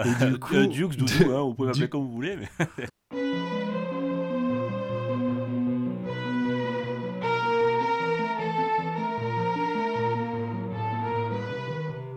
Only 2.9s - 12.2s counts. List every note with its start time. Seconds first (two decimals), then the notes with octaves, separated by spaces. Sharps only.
3.13 C#4 B4
3.33 F3
3.52 G#3
3.72 F3 C5
3.91 C#4
4.11 F3
4.30 B3
4.49 A#2
4.69 G3
4.89 A#2
5.09 B3
5.28 A#2
5.47 B3
5.67 B2
5.86 F#3
6.05 B2 B4
6.25 B3
6.45 B2
6.64 A#3
6.83 B2
7.02 F#3
7.22 B2 A#4
7.42 A#3
7.61 B2
7.81 C4 A#4
8.00 E3
8.19 A3
8.39 E3 A4
8.58 C4
8.78 E3
8.97 A3 A#4
9.17 A#2
9.37 F3
9.56 D4
9.75 A3
9.95 A#2
10.15 A#3
10.33 A2
10.53 F#3
10.72 A2 A4
10.92 A#3
11.02 A#4
11.12 A2
11.31 G3 B4
11.50 C3
11.70 D#3
11.89 C3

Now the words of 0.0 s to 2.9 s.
Et du coup- Euh, Dukes, Doudou, hein, vous pouvez m'appeler du- comme vous voulez, mais